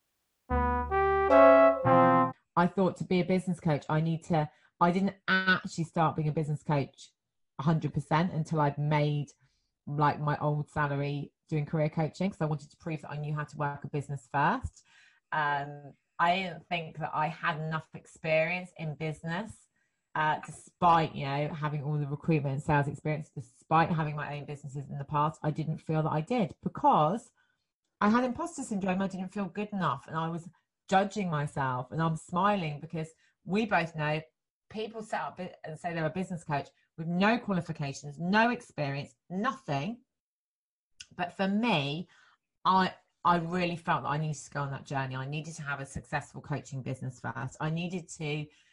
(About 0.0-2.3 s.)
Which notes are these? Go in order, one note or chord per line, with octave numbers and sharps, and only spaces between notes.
D2 B3
G4
C#4 C5 C#5 E5
B2 E3 F3 C4